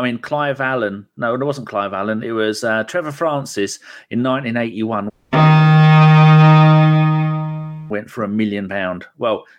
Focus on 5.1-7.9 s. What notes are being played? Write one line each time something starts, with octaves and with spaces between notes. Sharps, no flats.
D#3 D#4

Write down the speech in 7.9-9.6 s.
went for a million pound. Well,